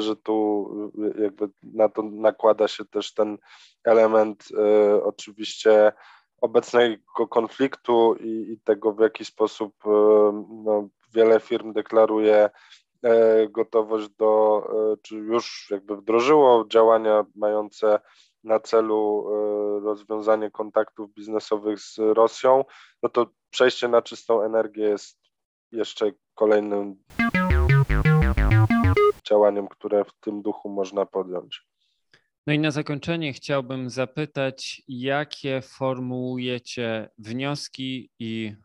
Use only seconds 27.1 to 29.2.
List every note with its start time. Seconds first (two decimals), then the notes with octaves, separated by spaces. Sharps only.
27.19 A#3
27.34 F#3
27.50 D2
27.69 C#3
27.90 G#1
28.05 D#3
28.22 C2
28.37 G#1
28.51 A2
28.70 A#3
28.84 F#2
28.97 G#4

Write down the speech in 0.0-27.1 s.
że tu jakby na to nakłada się też ten element oczywiście obecnego konfliktu i, i, tego, w jaki sposób no, wiele firm deklaruje gotowość do, czy już jakby wdrożyło działania mające na celu rozwiązanie kontaktów biznesowych z Rosją, no to przejście na czystą energię jest jeszcze kolejnym